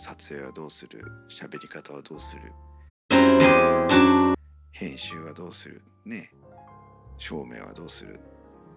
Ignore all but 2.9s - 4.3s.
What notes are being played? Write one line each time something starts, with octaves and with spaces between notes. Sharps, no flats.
F#2 G3 C4 E4 F4 A#5
E2 G#3 G4 G#5
F#2 D4 F#4 A5